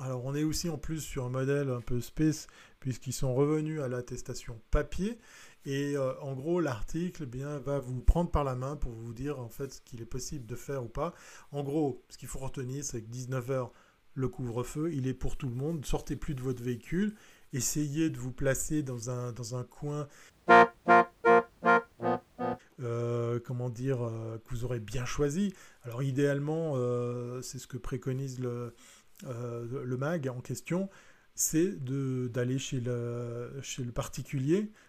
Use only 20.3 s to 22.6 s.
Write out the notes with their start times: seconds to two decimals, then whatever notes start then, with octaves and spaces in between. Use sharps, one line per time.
20.49 F3 A#3 F4 A#4
20.87 F3 A#3 F4 A#4
21.25 F3 A#3 F4 A#4
21.63 F3 A#3 F4 A#4
22.01 A#2 F3 B3
22.39 A#2 F3 B3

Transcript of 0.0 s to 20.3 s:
Alors on est aussi en plus sur un modèle un peu space puisqu'ils sont revenus à l'attestation papier. Et euh, en gros l'article eh va vous prendre par la main pour vous dire en fait ce qu'il est possible de faire ou pas. En gros, ce qu'il faut retenir c'est que 19h le couvre-feu, il est pour tout le monde. Sortez plus de votre véhicule. Essayez de vous placer dans un, dans un coin,